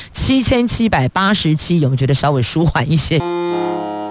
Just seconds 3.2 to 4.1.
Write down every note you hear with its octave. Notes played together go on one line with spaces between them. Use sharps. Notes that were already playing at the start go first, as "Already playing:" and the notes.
Already playing: F3
G#2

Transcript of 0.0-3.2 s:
七千七百八十七，有没有觉得稍微舒缓一些？